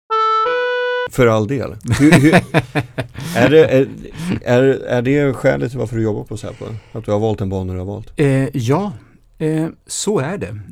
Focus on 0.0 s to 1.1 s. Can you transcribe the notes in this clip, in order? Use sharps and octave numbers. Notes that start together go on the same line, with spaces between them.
A4
B4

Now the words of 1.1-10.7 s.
För all del. Hur, hur, är, det, är, är, är det skälet till varför du jobbar på Säpo? Att du har valt en bana du har valt? Eh, ja, eh, så är det.